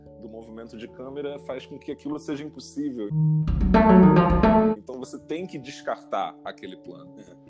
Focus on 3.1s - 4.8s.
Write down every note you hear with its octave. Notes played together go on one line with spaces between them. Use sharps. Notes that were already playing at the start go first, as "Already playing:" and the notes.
Already playing: D#3
F3
F#3
A3
F#3
D#3
F3
F#3
A3